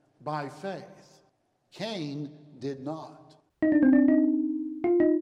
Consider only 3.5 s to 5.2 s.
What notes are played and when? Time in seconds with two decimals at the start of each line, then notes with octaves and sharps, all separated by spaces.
3.62 D#4
3.72 D4
3.83 C4
3.93 D4
4.08 D#4
4.84 F4
5.00 D#4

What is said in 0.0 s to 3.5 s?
By faith. Cain did not.